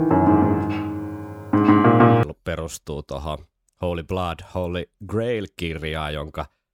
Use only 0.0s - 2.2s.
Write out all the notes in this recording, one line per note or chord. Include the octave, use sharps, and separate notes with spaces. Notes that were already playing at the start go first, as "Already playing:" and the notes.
Already playing: D#3 E3
F#2
G#2
G#2
G#2
G#2
A#2
A#2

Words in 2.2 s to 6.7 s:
perustuu tuohon Holy Blood, Holy Grail-kirjaan, jonka